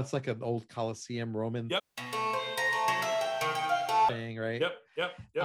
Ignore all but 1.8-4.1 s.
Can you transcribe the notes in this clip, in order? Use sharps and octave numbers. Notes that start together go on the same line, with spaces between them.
B2
A3
C5
A#5
A3
F#3
E5
G5
D#3
G5
F5
A3